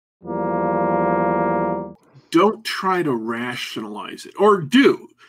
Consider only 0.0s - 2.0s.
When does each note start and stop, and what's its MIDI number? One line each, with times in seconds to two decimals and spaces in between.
0.24 1.93 40
0.24 1.93 53
0.24 1.93 55
0.24 1.93 58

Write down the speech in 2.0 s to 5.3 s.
don't try to rationalize it or do.